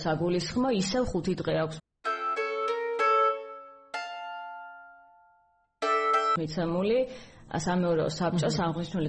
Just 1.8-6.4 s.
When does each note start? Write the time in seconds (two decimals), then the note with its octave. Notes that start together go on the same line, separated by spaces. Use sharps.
2.04 C#4 F4 A4 E5 G5
2.36 A4 C#5
2.68 A#4
2.99 A4 C#5
3.94 F5 A5
5.82 D4 A4 E5 G5
6.13 E5 G5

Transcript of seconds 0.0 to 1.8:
საგულისხმო ისევ ხუთი დღე აქვს